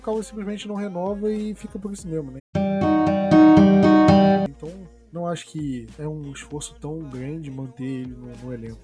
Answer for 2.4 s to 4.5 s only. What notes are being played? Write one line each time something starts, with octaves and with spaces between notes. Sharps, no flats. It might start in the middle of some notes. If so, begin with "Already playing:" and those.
G3
D#4 F#4
G3
D#4 F#4
G3
D#4 F#4
G3